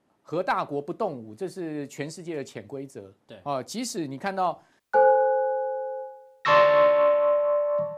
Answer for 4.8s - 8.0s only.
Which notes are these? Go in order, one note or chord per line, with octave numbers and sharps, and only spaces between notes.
A4 C5 G#5 F#6
D5 A5 C6 C#6 E6 A#6